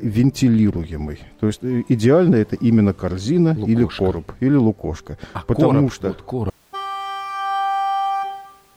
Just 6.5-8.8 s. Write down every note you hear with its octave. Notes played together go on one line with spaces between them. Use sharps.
G4 G5